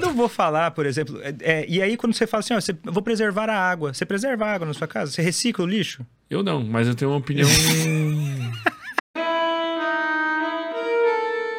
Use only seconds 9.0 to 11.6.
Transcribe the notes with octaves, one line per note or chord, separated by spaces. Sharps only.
E4
D#4
E4
A#4
A4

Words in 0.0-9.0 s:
eu vou falar, por exemplo... É, é e aí, quando você fala assim, ó, você, eu vou preservar a água. Você preserva a água na sua casa? Você recicla o lixo? Eu não, mas eu tenho uma opinião...